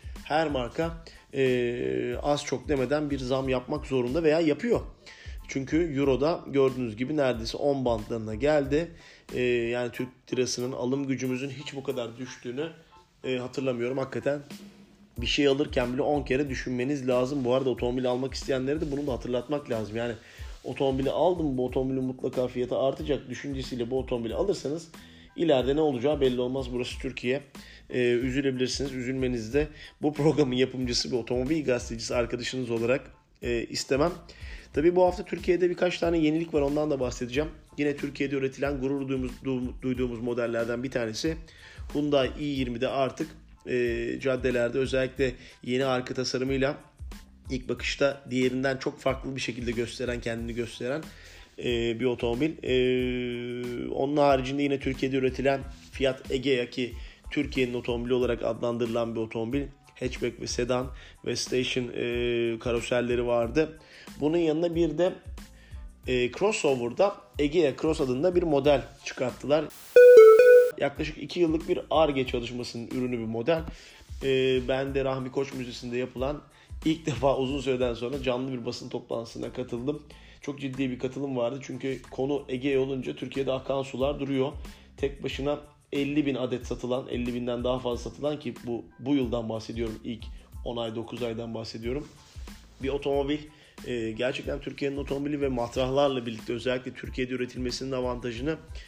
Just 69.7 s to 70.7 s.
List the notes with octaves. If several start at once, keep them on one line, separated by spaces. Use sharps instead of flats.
B4
A4
B4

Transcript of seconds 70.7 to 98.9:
Yaklaşık 2 yıllık bir ARGE çalışmasının ürünü bir model. E, ben de Rahmi Koç Müzesi'nde yapılan ilk defa uzun süreden sonra canlı bir basın toplantısına katıldım. Çok ciddi bir katılım vardı çünkü konu Ege olunca Türkiye'de akan sular duruyor. Tek başına 50 bin adet satılan, 50 binden daha fazla satılan ki bu bu yıldan bahsediyorum. ilk 10 ay 9 aydan bahsediyorum. Bir otomobil e, gerçekten Türkiye'nin otomobili ve matrahlarla birlikte özellikle Türkiye'de üretilmesinin avantajını